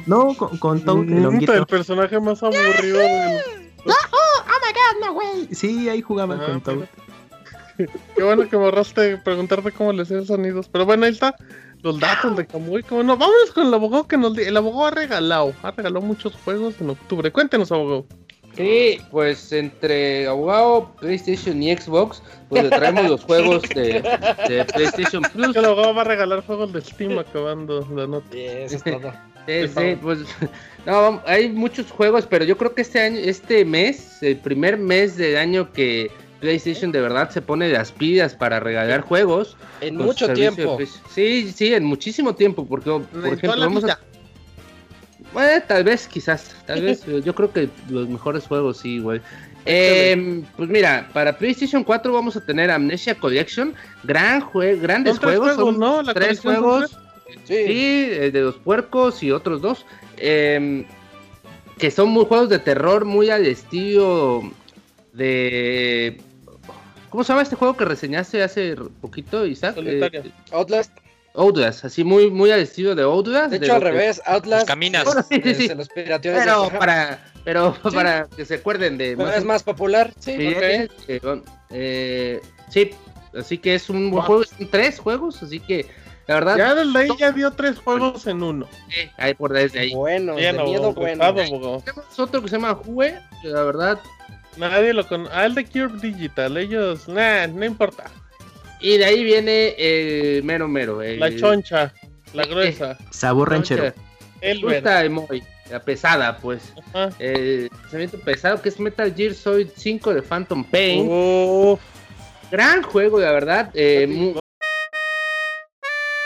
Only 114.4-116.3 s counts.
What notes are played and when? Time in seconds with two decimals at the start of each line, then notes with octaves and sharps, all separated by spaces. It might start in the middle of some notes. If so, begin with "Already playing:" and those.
114.62 D#5
114.94 D#5
115.84 C#5
115.89 D5